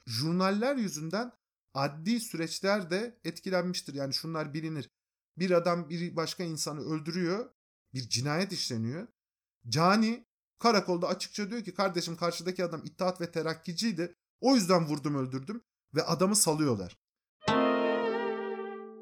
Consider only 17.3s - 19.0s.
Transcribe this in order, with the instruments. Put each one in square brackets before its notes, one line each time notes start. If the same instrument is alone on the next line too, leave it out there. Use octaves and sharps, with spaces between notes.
[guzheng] A3 [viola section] C4 F4 D#5 [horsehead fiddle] A#4
[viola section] G4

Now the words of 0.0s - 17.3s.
Jurnaller yüzünden adli süreçler de etkilenmiştir. Yani şunlar bilinir. Bir adam bir başka insanı öldürüyor, bir cinayet işleniyor. Cani karakolda açıkça diyor ki kardeşim karşıdaki adam İttihat ve Terakkiciydi. O yüzden vurdum öldürdüm ve adamı salıyorlar